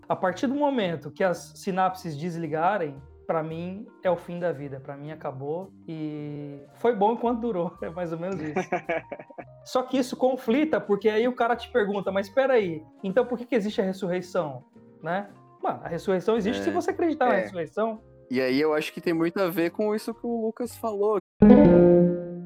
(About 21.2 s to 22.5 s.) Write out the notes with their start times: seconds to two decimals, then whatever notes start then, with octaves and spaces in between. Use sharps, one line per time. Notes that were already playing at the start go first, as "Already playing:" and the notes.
21.42 G#3
21.50 B3
21.57 D4
21.65 F3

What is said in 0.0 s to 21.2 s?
A partir do momento que as sinapses desligarem, para mim é o fim da vida. Para mim acabou e foi bom enquanto durou. É mais ou menos isso. Só que isso conflita porque aí o cara te pergunta, mas espera aí, então por que, que existe a ressurreição, né? Mano, a ressurreição existe é, se você acreditar é. na ressurreição. E aí eu acho que tem muito a ver com isso que o Lucas falou,